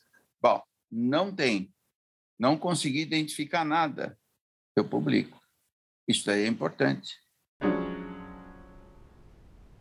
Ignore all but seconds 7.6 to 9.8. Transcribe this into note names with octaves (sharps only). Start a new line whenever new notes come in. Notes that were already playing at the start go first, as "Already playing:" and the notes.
F3 F#3 G#3 C#4 D4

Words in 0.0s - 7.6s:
Bom, Não tem. Não consegui identificar nada. Eu publico. Isso aí é importante.